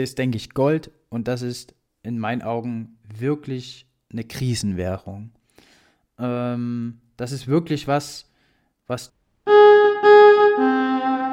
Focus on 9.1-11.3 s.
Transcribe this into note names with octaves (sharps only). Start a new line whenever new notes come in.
G#4
G#4
C4